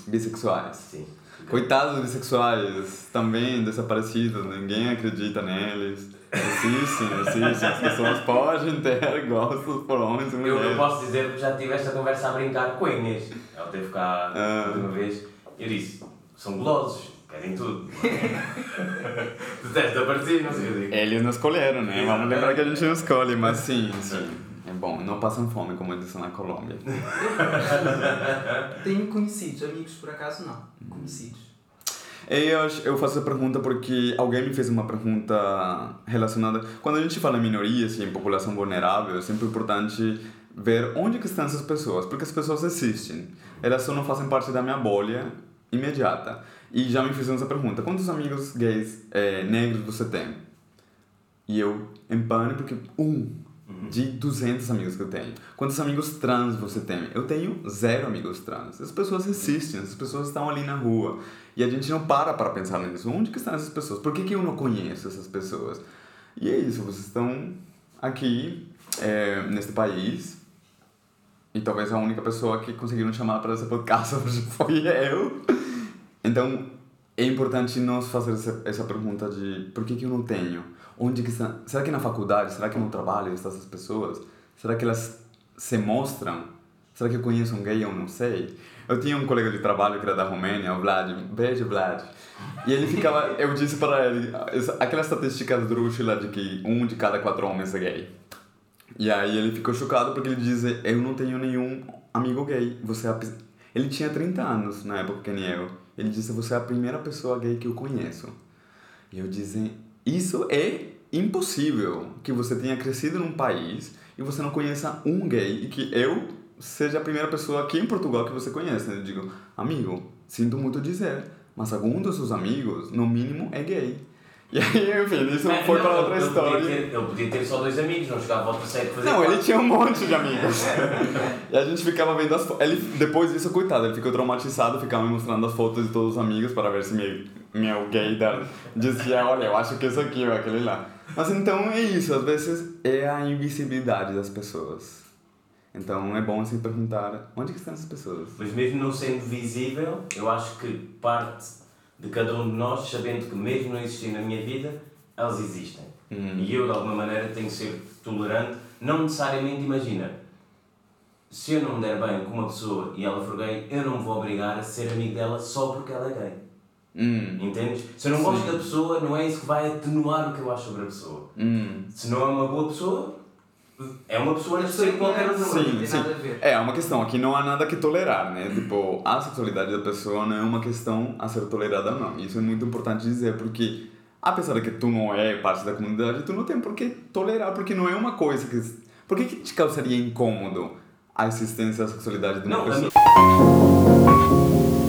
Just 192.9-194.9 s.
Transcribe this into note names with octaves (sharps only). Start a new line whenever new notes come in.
G#5
A#5
F#2 C6
C#3 F3 A#3 C#4
F#2
C#3 F3 A#3 C#4
D#2 C#6
C#3 F3
D#2